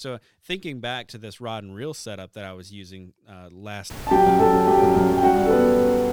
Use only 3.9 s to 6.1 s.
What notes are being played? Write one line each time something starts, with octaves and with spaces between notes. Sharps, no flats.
A5
F#3 G4 G5
F#2
F#2 A4 A5
F#3
A5
F#3 G4 G5
F#2
F#2
F#2
G5
G3 F#4 F#5
G3
A4
B3 B4